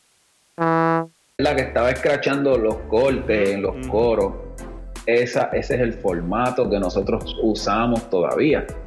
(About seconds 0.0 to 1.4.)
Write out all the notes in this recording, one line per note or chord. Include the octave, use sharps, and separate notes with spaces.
E3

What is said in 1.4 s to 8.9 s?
la que estaba escrachando los cortes en los coros esa, ese es el formato que nosotros usamos todavía.